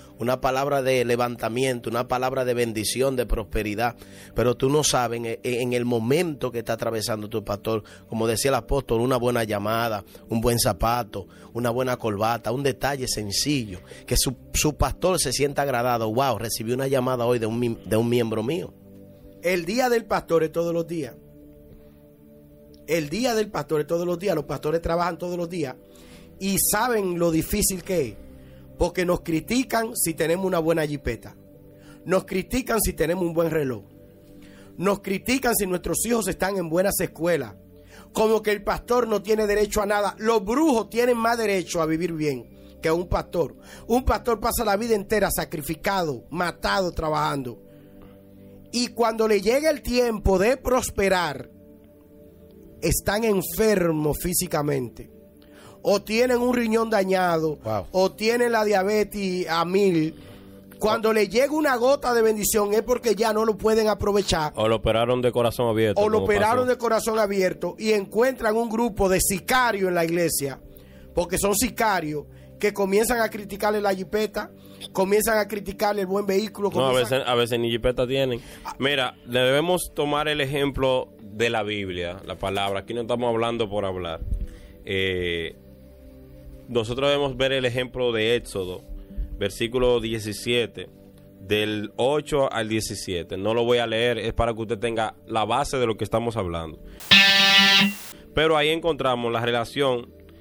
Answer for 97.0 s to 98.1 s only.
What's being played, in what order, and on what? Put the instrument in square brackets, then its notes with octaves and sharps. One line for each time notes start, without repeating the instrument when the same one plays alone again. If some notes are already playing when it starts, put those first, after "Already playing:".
[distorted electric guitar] G3